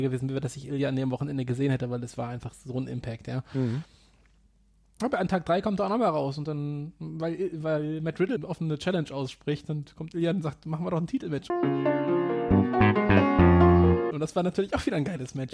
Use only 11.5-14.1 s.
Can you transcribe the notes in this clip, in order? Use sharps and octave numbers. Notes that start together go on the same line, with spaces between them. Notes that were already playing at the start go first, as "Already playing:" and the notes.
Already playing: F4
C#3
D4
F3
A#3
G2 B2
F#4
G#2
G#3
G2
C#4
F2 F3
F4
A#3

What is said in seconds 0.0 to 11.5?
gewesen wäre, dass ich Ilya an dem Wochenende gesehen hätte, weil das war einfach so ein Impact, ja. Mhm. Aber an Tag 3 kommt er auch nochmal raus und dann, weil, weil Matt Riddle eine offene Challenge ausspricht, dann kommt Ilya und sagt, machen wir doch ein Titelmatch.